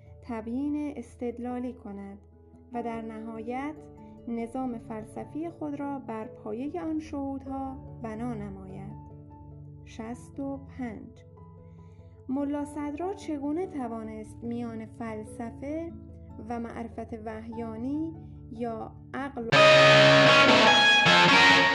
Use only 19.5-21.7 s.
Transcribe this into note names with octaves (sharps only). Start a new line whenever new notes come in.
C#3 D#5
B1 C#4
B2 A3
G#5
F3 A4
C#4 A#4